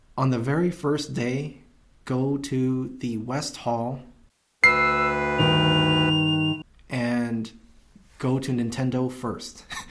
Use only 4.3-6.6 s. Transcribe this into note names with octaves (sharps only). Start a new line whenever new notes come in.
D2 B4 E6 C7
G2 D#3 F7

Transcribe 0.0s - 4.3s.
on the very first day, go to the West Hall